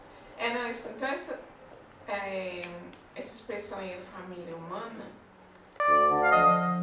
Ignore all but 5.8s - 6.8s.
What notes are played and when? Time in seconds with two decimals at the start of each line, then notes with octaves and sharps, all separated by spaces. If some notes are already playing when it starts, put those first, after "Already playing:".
Already playing: D5
5.88 D2
6.10 D3
6.23 F5
6.32 F3 D#5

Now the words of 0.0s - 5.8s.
É, não, isso, então essa, é, essa expressão aí, família humana,